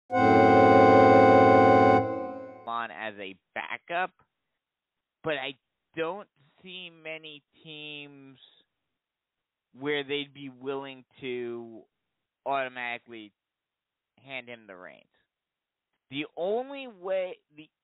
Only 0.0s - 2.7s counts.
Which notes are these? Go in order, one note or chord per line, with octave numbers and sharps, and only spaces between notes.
F#2 A2 C4 C5 F#5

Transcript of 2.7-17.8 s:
on as a backup, but I don't see many teams where they'd be willing to automatically hand him the reins. The only way the